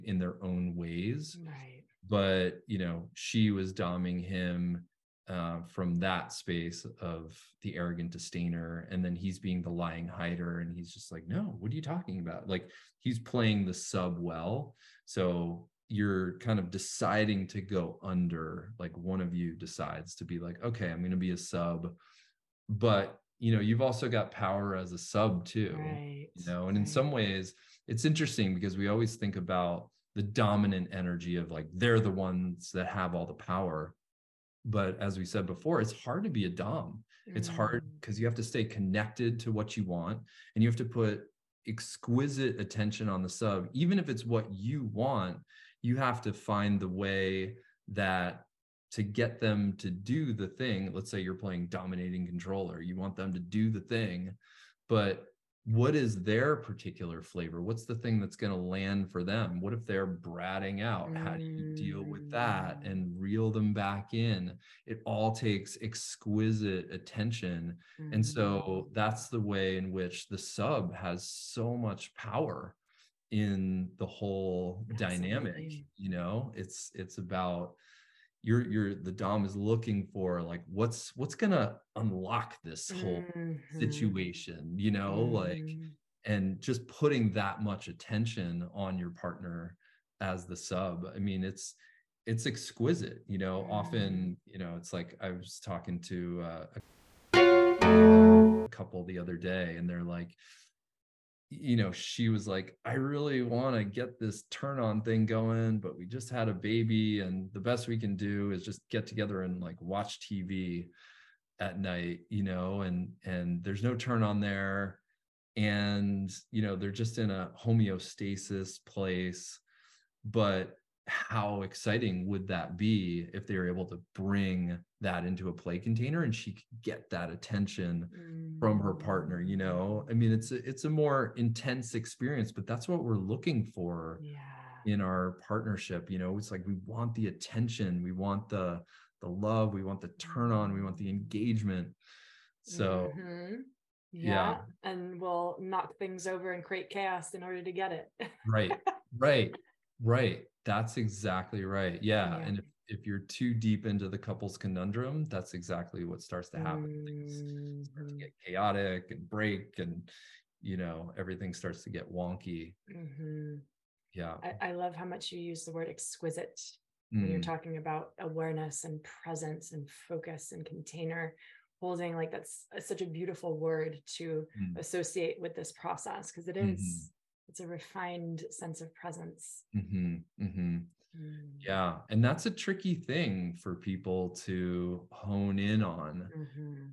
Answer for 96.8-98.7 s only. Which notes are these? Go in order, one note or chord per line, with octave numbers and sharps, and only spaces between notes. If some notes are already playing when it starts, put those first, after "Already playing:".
F4 F#4 C#5
F2 F#3 A3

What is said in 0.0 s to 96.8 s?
in their own ways. Right. but you know she was doming him uh, from that space of the arrogant disdainer. And then he's being the lying hider and he's just like no what are you talking about? Like he's playing the sub well. So you're kind of deciding to go under like one of you decides to be like okay i'm going to be a sub but you know you've also got power as a sub too Right. you know and in right. some ways it's interesting because we always think about the dominant energy of like they're the ones that have all the power but as we said before it's hard to be a dom it's hard Mm. because you have to stay connected to what you want and you have to put exquisite attention on the sub even if it's what you want you have to find the way that to get them to do the thing. Let's say you're playing dominating controller you want them to do the thing but what is their particular flavor? What's the thing that's going to land for them? What if they're bratting out? How do you deal with that Mm. and reel them back in? It all takes exquisite attention. And Mm. so that's the way in which the sub has so much power in the whole dynamic you know? It's it's about you're you're the dom is looking for like what's what's gonna unlock this whole Mhm. situation you know like Mhm. and just putting that much attention on your partner as the sub i mean it's it's exquisite you know often you know it's like i was talking to uh, a